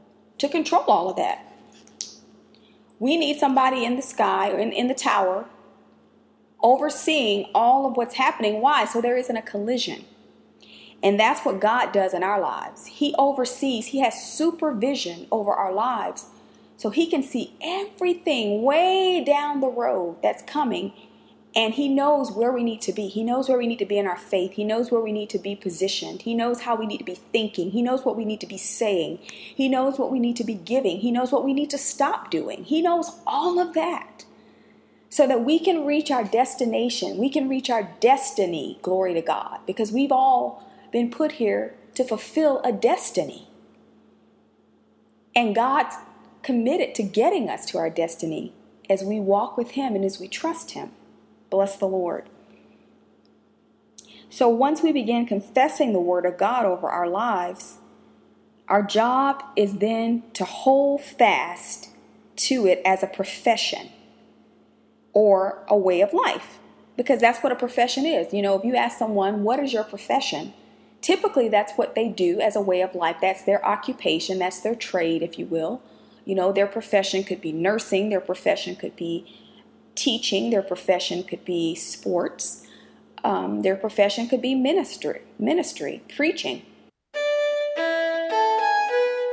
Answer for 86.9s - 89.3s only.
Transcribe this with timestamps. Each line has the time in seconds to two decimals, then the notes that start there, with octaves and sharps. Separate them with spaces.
87.14 D5
87.76 E4
88.29 A4
88.60 G#5
88.90 B4